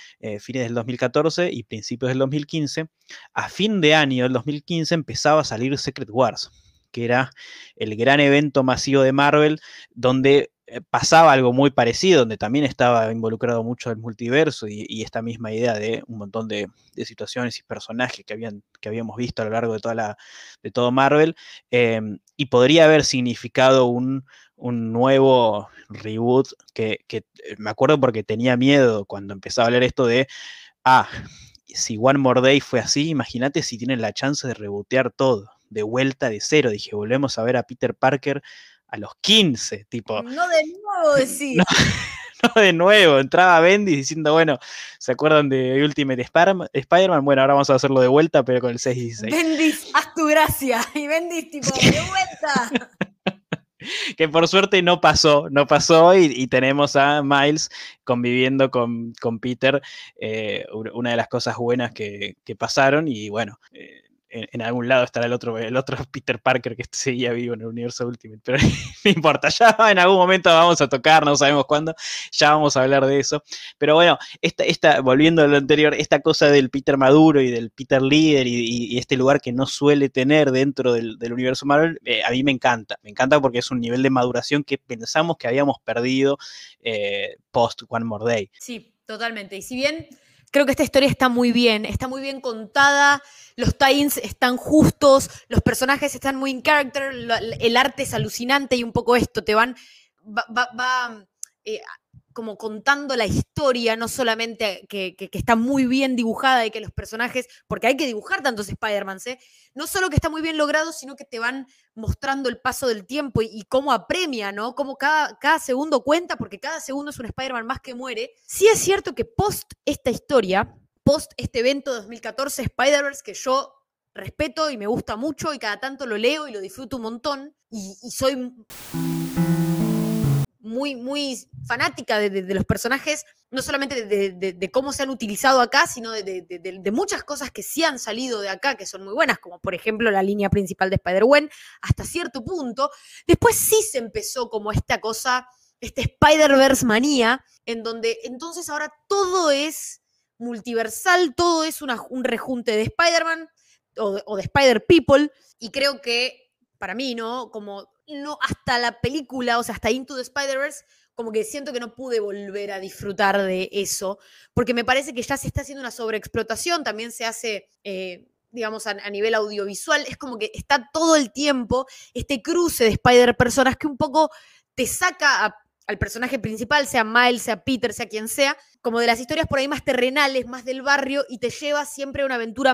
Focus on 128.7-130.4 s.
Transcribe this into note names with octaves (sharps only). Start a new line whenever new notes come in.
E3 C4
E3 F3
A3
C#3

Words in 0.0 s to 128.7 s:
eh, fines del 2014 y principios del 2015, a fin de año del 2015 empezaba a salir Secret Wars, que era el gran evento masivo de Marvel donde pasaba algo muy parecido, donde también estaba involucrado mucho el multiverso y, esta misma idea de un montón de, situaciones y personajes que, habían, que habíamos visto a lo largo de, toda la, de todo Marvel, em, y podría haber significado un, nuevo reboot que, que, eh, me acuerdo porque tenía miedo cuando empezaba a leer esto de, ah, si One More Day fue así, imagínate si tienen la chance de rebotear todo, de vuelta de cero, dije, volvemos a ver a Peter Parker a los 15, tipo. No de nuevo decir. No, de nuevo, entraba Bendy diciendo, bueno, ¿se acuerdan de Ultimate Spider-Man? Bueno, ahora vamos a hacerlo de vuelta, pero con el 616. Bendis, haz tu gracia. Y Bendis, tipo, de vuelta. que por suerte no pasó, no pasó y, tenemos a Miles conviviendo con, Peter, eh, una de las cosas buenas que, pasaron y bueno, eh, en, algún lado estará el otro, el otro Peter Parker que seguía vivo en el universo Ultimate, pero no importa, ya en algún momento vamos a tocar, no sabemos cuándo, ya vamos a hablar de eso. Pero bueno, esta, esta, volviendo a lo anterior, esta cosa del Peter maduro y del Peter líder y, este lugar que no suele tener dentro del, universo Marvel, eh, a mí me encanta, me encanta porque es un nivel de maduración que pensamos que habíamos perdido eh, post One More Day. Sí, totalmente. Y si bien Creo que esta historia está muy bien, está muy bien contada, los tie-ins están justos, los personajes están muy in character, el arte es alucinante y un poco esto, te van, va, eh, como contando la historia, no solamente que, está muy bien dibujada y que los personajes, porque hay que dibujar tantos Spider-Man, ¿eh? no solo que está muy bien logrado, sino que te van mostrando el paso del tiempo y, cómo apremia, ¿no? Cómo cada, cada segundo cuenta, porque cada segundo es un Spider-Man más que muere. Sí es cierto que post esta historia, post este evento de 2014 Spider-Verse, que yo respeto y me gusta mucho y cada tanto lo leo y lo disfruto un montón y soy